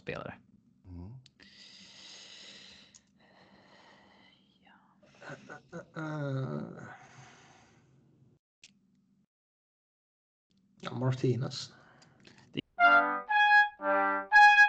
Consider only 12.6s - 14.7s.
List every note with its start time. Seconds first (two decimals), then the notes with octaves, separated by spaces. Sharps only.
12.79 G3 B3 D4 F5
13.29 G#5
13.81 G3 D4 G4
14.31 G#5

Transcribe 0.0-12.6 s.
spelare. Mm. Ja. Ja, Martinez. Det